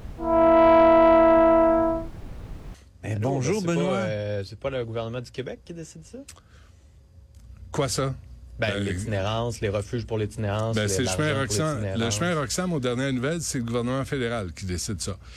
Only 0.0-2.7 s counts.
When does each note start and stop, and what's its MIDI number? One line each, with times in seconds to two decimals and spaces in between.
0.20 2.03 58
0.20 2.03 64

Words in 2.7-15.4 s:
Ben, Allô, bonjour, ben, c'est Benoît. pas, euh, c'est pas le gouvernement du Québec qui décide ça? Quoi ça? Ben, Euh, l'itinérance, les refuges pour l'itinérance. Ben, les- c'est le chemin Roxham. Le chemin Roxham, aux dernières nouvelles, c'est le gouvernement fédéral qui décide ça.